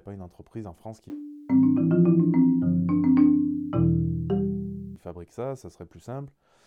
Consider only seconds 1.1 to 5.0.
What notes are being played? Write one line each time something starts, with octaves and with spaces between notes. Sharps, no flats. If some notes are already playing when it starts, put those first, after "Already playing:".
Already playing: D4
A2 E3 G3 C4
D4
E3 E4
F3 F4
E3 E4
D4
C4
G2 D3 F3
D4
C4
D4
E2 B2 E3 G3 E4
G3 G4